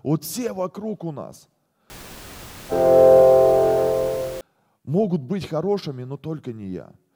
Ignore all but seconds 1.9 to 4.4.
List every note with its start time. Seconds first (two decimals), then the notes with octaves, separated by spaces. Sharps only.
2.70 F2 C3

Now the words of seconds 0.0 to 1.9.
Вот все вокруг у нас